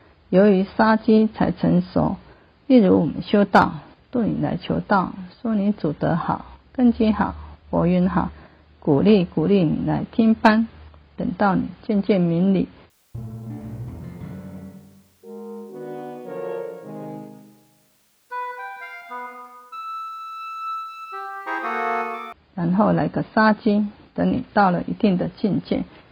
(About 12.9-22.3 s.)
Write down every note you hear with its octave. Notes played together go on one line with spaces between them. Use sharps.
A#2 A3
A3 D4
B1 A2
E2 C3 G3
C3 F3
F#2 D3 G3
G#3 F#4 A#4
D#3 B3 D4 F#4
D3 F3 F#3 A4 A#4 C#5
C3 D#3 G#3
B4
G5
F5
B3
E6
G4
E4 G#4 C5 G5 A#5 C#6
A#3 F#4 A4 D#6
D6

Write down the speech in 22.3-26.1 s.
然后来个杀鸡，等你到了一定的境界，